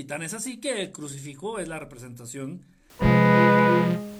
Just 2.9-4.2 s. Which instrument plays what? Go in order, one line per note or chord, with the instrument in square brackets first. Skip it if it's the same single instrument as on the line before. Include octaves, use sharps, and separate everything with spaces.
[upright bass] C3 C#4 [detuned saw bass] F3 [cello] G#3 [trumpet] B4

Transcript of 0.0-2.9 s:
Y tan es así que el crucifijo es la representación